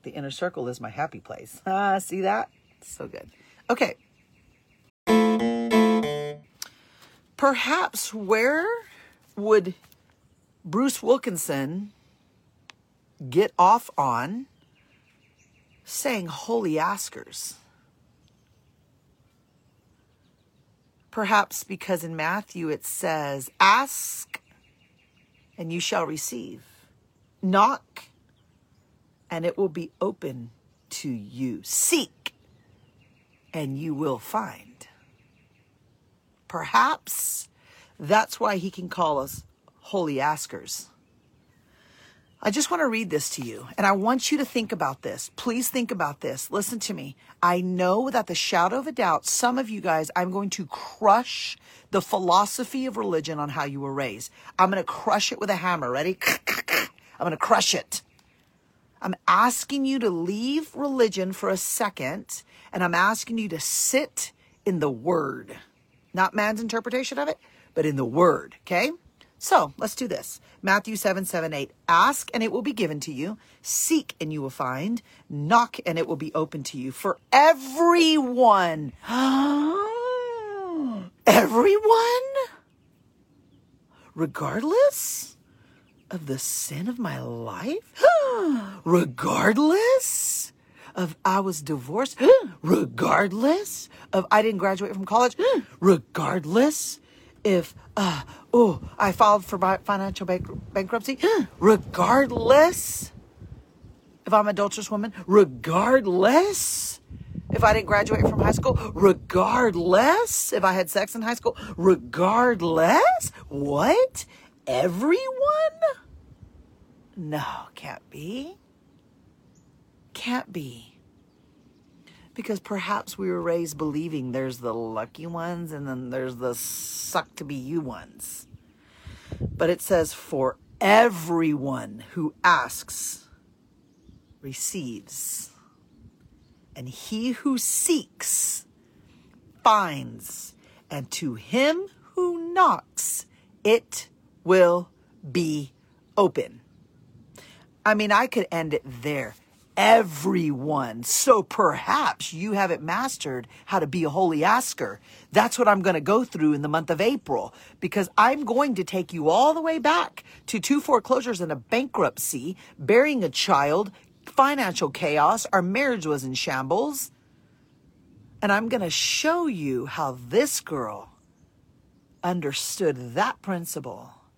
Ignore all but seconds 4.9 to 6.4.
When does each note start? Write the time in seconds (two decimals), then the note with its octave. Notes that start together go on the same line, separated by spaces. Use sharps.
5.07 F3 A3 E4 A4
5.40 A#2
5.71 F3 A3 E4 A4
6.03 D3